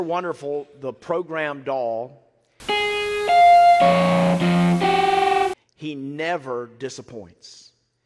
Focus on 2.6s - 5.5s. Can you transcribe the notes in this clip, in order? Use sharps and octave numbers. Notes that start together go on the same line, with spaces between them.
G#4
F5
F2 C#5
F2 F3
F#4 G4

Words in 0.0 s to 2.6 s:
Wonderful, the program doll,